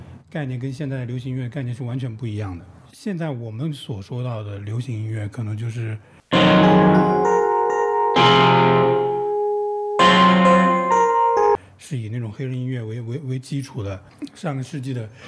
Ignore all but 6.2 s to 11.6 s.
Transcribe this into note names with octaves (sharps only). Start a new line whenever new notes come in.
F2 D#3 F#3 C5 C6
G#4 G#5
G#5
F#4 F#5
A#4 A#5
A#4 A#5
C3 F3 C4 G#4 G#5
F#3 C4 F4 C5 C6
C5 C6
A#4 A#5
G#4 G#5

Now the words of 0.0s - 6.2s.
概念，跟现在流行音乐概念是完全不一样的。现在我们所说到的流行音乐，可能就是